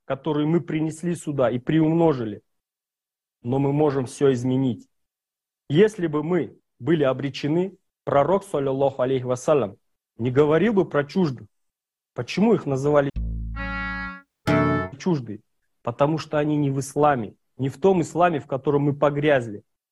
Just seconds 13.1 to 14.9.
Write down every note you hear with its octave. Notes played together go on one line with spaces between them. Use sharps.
A1
F#3 C#4
F#2 C3 E3 A#3 D4 A4